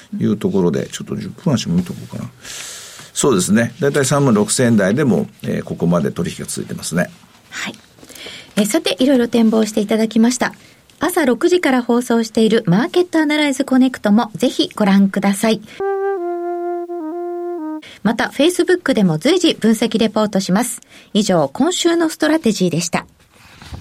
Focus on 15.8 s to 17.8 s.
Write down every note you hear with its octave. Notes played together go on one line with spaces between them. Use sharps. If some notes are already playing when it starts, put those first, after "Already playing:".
Already playing: G4
F4
F4
D#4
F4
D#4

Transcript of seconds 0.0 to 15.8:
いうところで、ちょっと10分足も見とこうかな。そうですね。だいたい3万6000円台でも、えー、ここまで取引が続いてますね。はい。えー、さて、いろいろ展望していただきました。朝6時から放送しているマーケットアナライズコネクトもぜひご覧ください。